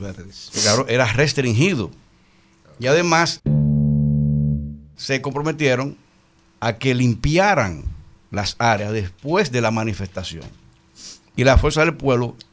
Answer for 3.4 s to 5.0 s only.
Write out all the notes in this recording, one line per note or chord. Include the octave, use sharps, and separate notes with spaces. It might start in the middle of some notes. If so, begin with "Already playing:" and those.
D2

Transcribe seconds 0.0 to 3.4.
verdes. Claro, era restringido. Y además